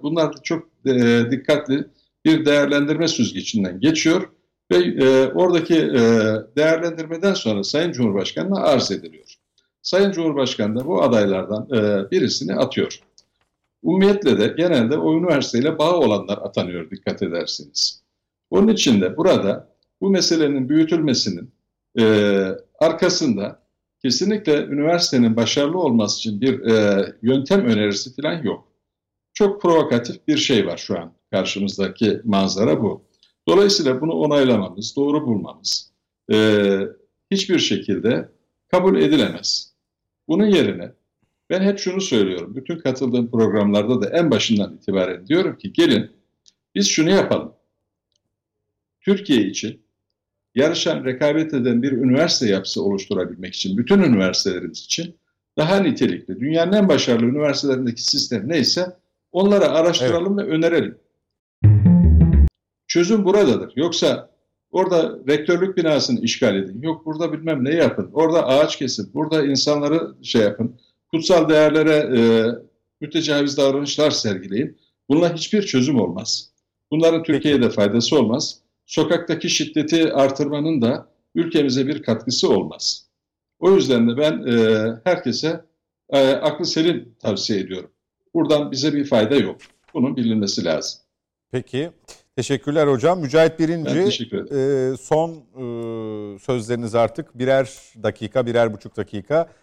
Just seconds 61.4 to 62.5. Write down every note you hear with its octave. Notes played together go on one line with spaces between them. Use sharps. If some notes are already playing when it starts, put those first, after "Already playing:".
G#2
F3
D#2
E3
C#2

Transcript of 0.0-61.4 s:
Bunlar da çok e, dikkatli bir değerlendirme süzgecinden geçiyor ve e, oradaki e, değerlendirmeden sonra Sayın Cumhurbaşkanı'na arz ediliyor. Sayın Cumhurbaşkanı da bu adaylardan e, birisini atıyor. Umumiyetle de genelde o üniversiteyle bağı olanlar atanıyor dikkat edersiniz. Onun için de burada bu meselenin büyütülmesinin e, arkasında kesinlikle üniversitenin başarılı olması için bir e, yöntem önerisi falan yok. Çok provokatif bir şey var şu an karşımızdaki manzara bu. Dolayısıyla bunu onaylamamız, doğru bulmamız e, hiçbir şekilde kabul edilemez. Bunun yerine ben hep şunu söylüyorum. Bütün katıldığım programlarda da en başından itibaren diyorum ki gelin biz şunu yapalım. Türkiye için yarışan, rekabet eden bir üniversite yapısı oluşturabilmek için, bütün üniversitelerimiz için daha nitelikli, dünyanın en başarılı üniversitelerindeki sistem neyse onları araştıralım evet. ve önerelim.